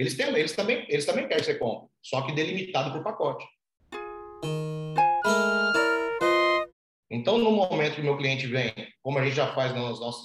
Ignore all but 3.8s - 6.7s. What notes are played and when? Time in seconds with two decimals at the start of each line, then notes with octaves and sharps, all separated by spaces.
3.92 F4 G#4
4.43 D#3
4.96 F4 C5 G#5
5.25 G#3 A3 A#4 B5 F6
5.74 E4 A#4 C#5 D5
6.21 F3 B4 D#5 C6